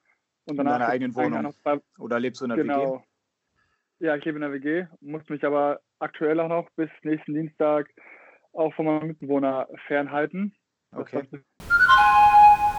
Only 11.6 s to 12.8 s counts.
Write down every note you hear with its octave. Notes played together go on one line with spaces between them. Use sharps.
F6
F#6
C6
G#5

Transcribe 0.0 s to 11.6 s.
Und danach in deiner eigenen Wohnung? Oder lebst du in der genau. WG? Ja, ich lebe in der WG, muss mich aber aktuell auch noch bis nächsten Dienstag auch von meinem Mitbewohner fernhalten. Okay. Was ein